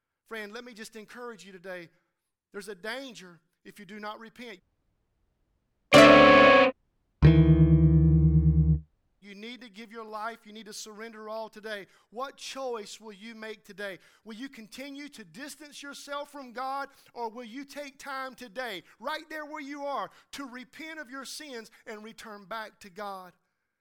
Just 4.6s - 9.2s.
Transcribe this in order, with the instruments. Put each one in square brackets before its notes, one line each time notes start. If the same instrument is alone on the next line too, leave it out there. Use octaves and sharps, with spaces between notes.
[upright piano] D2 [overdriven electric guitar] B3 C4 [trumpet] C#5 [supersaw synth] D5 E5
[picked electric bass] D2 D#3 E3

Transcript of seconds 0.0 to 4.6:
Friend, let me just encourage you today. There's a danger if you do not repent.